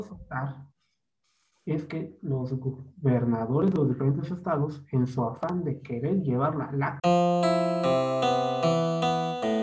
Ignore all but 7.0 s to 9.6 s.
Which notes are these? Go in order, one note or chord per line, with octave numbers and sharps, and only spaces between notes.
F3
E4
C3
B3
E3
B3
A2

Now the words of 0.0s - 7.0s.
aceptar es que los gobernadores de los diferentes estados, en su afán de querer llevar la,